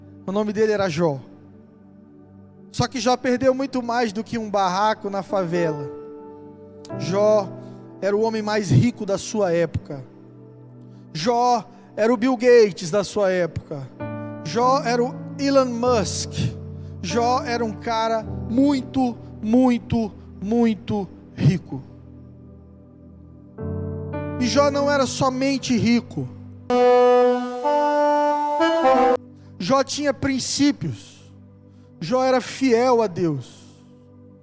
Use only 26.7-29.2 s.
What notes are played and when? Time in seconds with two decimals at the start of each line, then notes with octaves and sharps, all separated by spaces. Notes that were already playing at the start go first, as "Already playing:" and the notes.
Already playing: B3
27.64 D4
28.60 E4
28.84 C4
28.95 B3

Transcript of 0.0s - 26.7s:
O nome dele era Jó. Só que Jó perdeu muito mais do que um barraco na favela. Jó era o homem mais rico da sua época. Jó era o Bill Gates da sua época. Jó era o Elon Musk. Jó era um cara muito, muito, muito rico. E Jó não era somente rico.